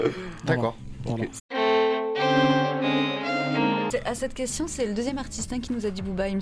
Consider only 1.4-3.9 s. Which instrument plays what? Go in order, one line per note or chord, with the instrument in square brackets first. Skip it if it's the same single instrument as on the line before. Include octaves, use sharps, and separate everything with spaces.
[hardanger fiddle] A3 C4
[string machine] D3 C4 C#4 [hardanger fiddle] G4 C5
[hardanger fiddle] G#3 D#6
[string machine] D3 C4 D#4 [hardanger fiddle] F5
[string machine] G#3 A5 [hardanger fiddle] A#3